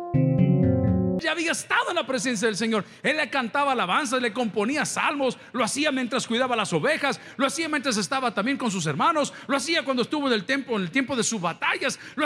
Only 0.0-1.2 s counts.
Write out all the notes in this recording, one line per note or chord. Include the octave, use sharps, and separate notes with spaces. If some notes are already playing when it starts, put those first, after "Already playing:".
Already playing: F4
C3 D#3 C4
C#3 F3 F#3
F#2 A#2 C4
A#2
F2 A2 F#3